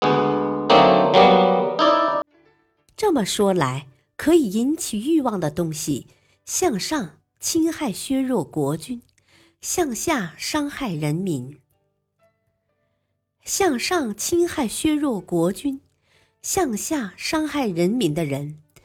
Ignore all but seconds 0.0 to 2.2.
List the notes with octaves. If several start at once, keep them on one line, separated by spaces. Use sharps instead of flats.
D2 G#3 B3
D3 F#3 A3 A#3 C4 D#4
F#3 G3 A#3 B3
D#4 E4 D5